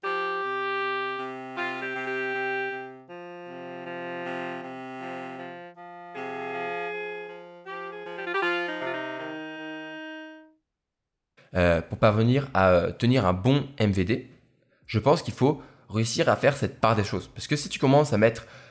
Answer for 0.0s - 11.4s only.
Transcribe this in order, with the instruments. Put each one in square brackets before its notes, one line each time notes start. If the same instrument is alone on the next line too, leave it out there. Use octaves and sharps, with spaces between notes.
[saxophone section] F3 G4
C3
C3
C3
C3 F4
G4
C3
G4
C3
C3
F3
C3
F3
C3
C3
F3
F3
F3
C3 G#4
F3
F3
F3
F3 G4
G#4
F3
G4
F4
G4
F3 F4
D#4
C3
F4
D#4
D#3 D#4
D#3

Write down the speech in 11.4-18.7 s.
pour parvenir à tenir un bon MVD je pense qu'il faut réussir à faire cette part des choses. Parce que si tu commences à mettre